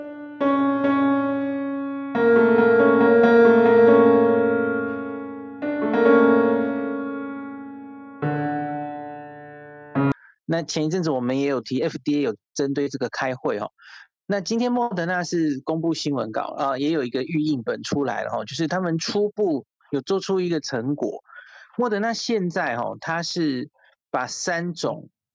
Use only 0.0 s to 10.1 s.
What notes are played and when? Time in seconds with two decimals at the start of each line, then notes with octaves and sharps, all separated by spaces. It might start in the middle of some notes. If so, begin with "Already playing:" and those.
Already playing: D4
0.41 C#4
0.84 C#4
2.15 A#3
2.36 A3
2.58 A#3
2.79 C#4
3.01 A#3
3.23 A#3
3.45 A3
3.66 A#3
3.87 C#4
5.62 D4
5.82 A3
5.93 A#3
6.05 C#4
8.22 D3
9.95 C#3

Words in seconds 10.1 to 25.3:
那前一阵子我们也有提，FDA 有针对这个开会哦。那今天莫德纳是公布新闻稿啊，也有一个预印本出来了哈，就是他们初步有做出一个成果。莫德纳现在哦，它是把三种